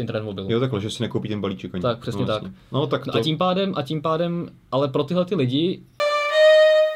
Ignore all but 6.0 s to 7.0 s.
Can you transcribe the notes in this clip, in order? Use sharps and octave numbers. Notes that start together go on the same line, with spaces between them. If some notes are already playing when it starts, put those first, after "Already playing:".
Already playing: D5
D#5